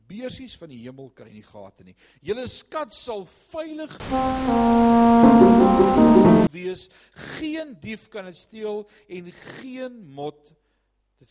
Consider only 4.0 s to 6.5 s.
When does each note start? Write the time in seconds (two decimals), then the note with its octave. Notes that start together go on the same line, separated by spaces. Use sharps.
4.11 C4
4.48 A#3
5.23 A3 C4
5.41 G3
5.60 G3 C4
5.79 G3
5.97 A#3 D#4
6.07 A3
6.15 G3
6.24 F3 A3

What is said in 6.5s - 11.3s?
wees. Geen dief kan dit steel en geen mot dit